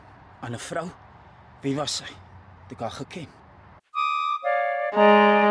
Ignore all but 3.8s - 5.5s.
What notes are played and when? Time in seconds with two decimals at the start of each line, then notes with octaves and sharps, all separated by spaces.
3.95 D6 D#6
4.44 C#5 D5 F5
4.95 G#3 D5 D#5 A#5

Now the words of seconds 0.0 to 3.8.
ander vrou, wie was sy? Het ek haar geken?